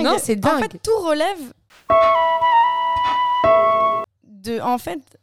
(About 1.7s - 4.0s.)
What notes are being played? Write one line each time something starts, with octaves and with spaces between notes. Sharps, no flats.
E5 C#6
B5
B5
A#5
B5
E5 C#6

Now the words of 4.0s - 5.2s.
de. En fait,